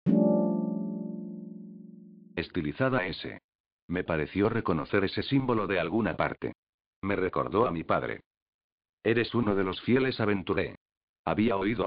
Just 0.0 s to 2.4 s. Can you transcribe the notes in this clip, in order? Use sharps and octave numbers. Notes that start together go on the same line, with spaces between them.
F3 G3 A3 C#4 D4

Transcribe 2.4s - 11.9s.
estilizada S. Me pareció reconocer ese símbolo de alguna parte. Me recordó a mi padre. Eres uno de los fieles aventuré. Había oído